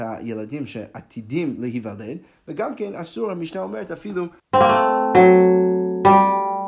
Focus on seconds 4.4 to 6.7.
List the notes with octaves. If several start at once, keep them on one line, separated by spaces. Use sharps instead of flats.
C4
A#3
A3
F#3
G3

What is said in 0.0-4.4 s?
הילדים שעתידים להיוולד, וגם כן אסור, המשנה אומרת, אפילו